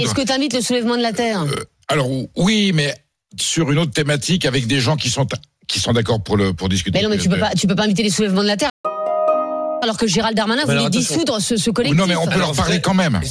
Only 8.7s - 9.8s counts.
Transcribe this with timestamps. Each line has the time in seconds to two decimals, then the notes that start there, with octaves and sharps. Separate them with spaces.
8.85 G3 D#5
9.06 F5
9.28 C4 D#4 D#5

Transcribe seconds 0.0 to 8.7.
Est-ce que tu invites le soulèvement de la terre? Alors oui, mais sur une autre thématique avec des gens qui sont qui sont d'accord pour le pour discuter. Mais non, mais tu peux pas, tu peux pas inviter les soulèvements de la terre